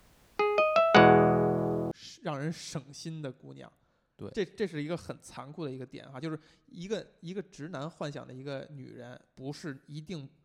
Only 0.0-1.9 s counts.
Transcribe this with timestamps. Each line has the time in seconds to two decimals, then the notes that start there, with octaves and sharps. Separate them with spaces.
0.39 G#4
0.58 D#5
0.76 E5
0.95 E2 B2 G#3 F#5